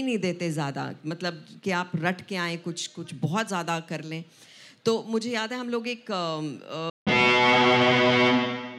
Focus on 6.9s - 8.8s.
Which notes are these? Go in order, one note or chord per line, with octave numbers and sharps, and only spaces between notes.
B3 F#4